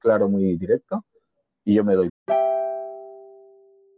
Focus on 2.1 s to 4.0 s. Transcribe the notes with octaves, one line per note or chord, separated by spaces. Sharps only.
G4 E5 G5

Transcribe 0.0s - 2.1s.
claro, muy directo. Y yo me doy